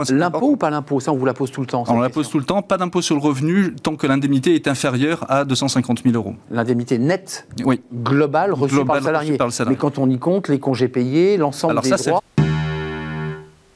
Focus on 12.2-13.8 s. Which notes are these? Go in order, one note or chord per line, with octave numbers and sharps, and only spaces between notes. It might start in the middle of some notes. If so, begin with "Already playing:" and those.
D#2